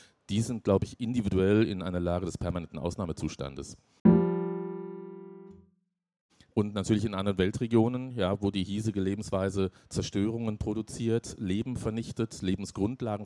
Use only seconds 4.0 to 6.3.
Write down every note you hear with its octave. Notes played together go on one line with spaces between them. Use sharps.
F3 G3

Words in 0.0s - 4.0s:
die sind, glaube ich, individuell in einer Lage des permanenten Ausnahmezustandes.